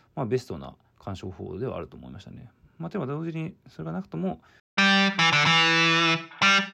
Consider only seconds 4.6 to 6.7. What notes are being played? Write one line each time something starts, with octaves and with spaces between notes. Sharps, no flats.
G3
E3
D3
E3
G3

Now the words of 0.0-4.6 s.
まあ、ベストな鑑賞法ではあると思いましたね。まあ、でも同時にそれがなくとも、